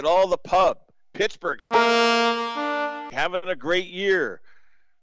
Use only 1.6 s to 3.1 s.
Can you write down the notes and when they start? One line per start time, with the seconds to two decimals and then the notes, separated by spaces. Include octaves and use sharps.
1.72 A#3 A#4 E5 A#5
2.57 D4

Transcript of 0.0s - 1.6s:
all the pub. Pittsburgh